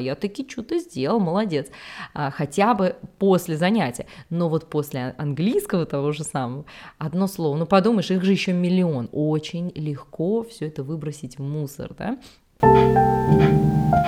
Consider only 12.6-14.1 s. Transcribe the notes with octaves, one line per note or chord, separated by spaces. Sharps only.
C2 C3 G3 A#3 A4 A5
G5
D2 C3 D#3 G3
F5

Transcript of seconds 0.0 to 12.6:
я таки что-то сделал, молодец. А, хотя бы после занятия. Но вот после английского того же самого, одно слово, ну подумаешь, их же еще миллион, очень легко все это выбросить в мусор, да,